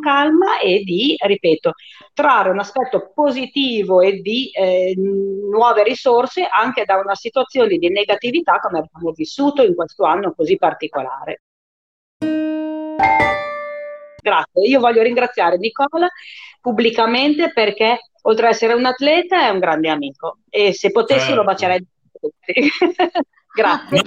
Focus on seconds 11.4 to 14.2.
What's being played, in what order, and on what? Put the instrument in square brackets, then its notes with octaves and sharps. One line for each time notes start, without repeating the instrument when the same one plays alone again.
[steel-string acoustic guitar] D#4
[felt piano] G5 A5 C7
[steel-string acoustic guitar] D5 [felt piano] B6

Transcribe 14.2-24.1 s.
Grazie. Io voglio ringraziare Nicola pubblicamente perché oltre ad essere un atleta è un grande amico e se potessi certo. lo bacerei tutti. Grazie.